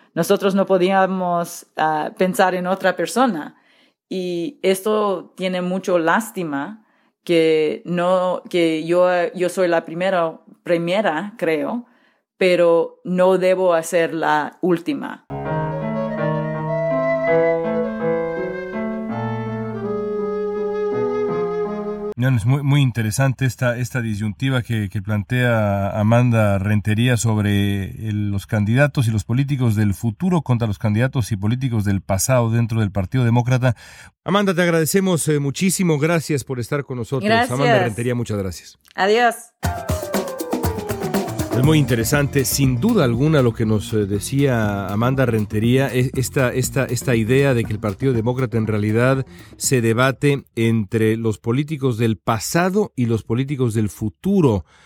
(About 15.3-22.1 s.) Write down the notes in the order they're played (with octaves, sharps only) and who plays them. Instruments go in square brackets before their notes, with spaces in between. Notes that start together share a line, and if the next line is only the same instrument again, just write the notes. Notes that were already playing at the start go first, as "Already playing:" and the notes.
Already playing: [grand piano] C#2
[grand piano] D#3 [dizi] C#5
[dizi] C5
C#5
[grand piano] A3
[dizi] C#5
D#5
[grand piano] D#3 [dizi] D5
[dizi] D5
D#5
[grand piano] D#3
[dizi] E5
[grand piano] C4
E3
[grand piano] A3 [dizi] C5
[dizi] B4
C#5
C5
[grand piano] E3
F#3
A3
[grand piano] A#2 [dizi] A4
[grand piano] A3
[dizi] G4
[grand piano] G3 [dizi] G#4
[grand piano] G3
G3
B2
F3
G#3